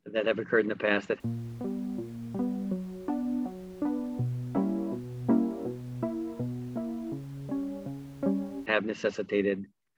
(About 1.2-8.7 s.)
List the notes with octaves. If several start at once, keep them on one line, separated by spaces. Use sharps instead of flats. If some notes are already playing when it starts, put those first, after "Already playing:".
A#2
G3 B3
A#2
G3 B3
F#3
B3 D4
F#3
B3 D4
B2
G3 A#3 C#4 E4
B2
G3 A#3 C#4 E4
B2
A#3 E4
B2
A#3 E4
C#3
G3 C#4
C#3
G3 C#4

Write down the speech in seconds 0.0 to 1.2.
that have occurred in the past that